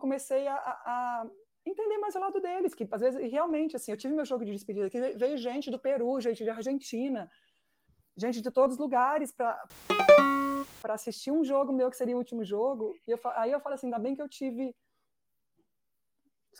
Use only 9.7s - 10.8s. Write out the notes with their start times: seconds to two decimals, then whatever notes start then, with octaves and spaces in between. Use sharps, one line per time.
9.90 G#4
9.99 G5
10.08 D5
10.18 C#4